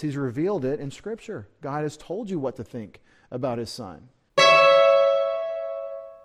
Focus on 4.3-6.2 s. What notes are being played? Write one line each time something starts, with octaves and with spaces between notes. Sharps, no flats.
C#5 E5